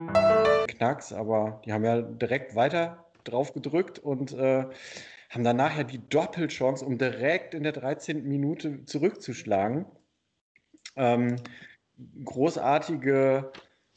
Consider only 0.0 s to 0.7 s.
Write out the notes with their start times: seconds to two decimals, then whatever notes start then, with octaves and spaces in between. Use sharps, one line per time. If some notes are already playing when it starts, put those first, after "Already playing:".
Already playing: E3
0.08 G2
0.15 E5
0.30 A3
0.45 D5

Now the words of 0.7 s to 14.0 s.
Knacks, aber die haben ja direkt weiter drauf gedrückt und äh, haben dann nachher die Doppelchance, um direkt in der 13. Minute zurückzuschlagen. Ähm, großartige